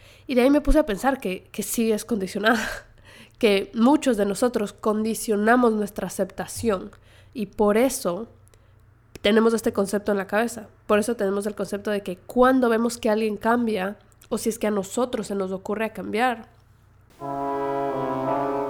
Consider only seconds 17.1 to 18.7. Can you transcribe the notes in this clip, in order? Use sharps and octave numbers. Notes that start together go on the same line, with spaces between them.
C#3 E4
C3
C#3 D4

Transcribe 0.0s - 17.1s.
Y de ahí me puse a pensar que, que sí es condicionada, que muchos de nosotros condicionamos nuestra aceptación y por eso tenemos este concepto en la cabeza. Por eso tenemos el concepto de que cuando vemos que alguien cambia, o si es que a nosotros se nos ocurre cambiar,